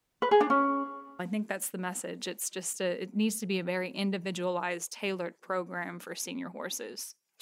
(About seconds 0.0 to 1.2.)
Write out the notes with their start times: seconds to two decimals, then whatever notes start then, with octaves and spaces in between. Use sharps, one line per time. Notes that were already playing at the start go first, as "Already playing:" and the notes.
0.22 B4
0.31 G#4
0.41 D4
0.50 C#4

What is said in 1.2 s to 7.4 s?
I think that's the message. It's just a, it needs to be a very individualized, tailored program for senior horses.